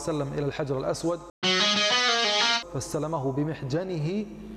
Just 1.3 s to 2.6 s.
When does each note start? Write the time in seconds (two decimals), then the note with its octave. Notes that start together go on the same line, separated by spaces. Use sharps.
1.43 F#3
1.60 G#3
1.76 G#3
1.91 B3
2.08 A#3
2.24 G#3
2.40 A#3